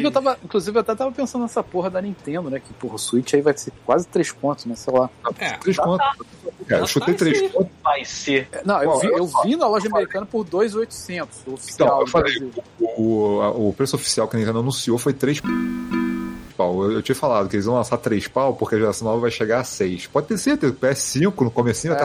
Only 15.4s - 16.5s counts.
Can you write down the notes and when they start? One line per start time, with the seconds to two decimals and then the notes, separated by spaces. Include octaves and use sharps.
15.44 G3 B3 E4
15.91 G3 B3 E4